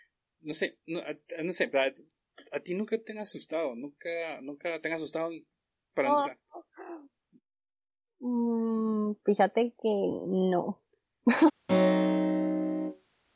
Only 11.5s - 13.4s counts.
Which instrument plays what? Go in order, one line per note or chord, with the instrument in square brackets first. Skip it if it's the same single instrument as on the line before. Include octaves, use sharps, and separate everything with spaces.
[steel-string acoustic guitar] F#3 A3 C4 D#4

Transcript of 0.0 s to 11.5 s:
No sé, no, no sé, a, ti nunca te han asustado, nunca, nunca te han asustado para oh. mm, fíjate que no.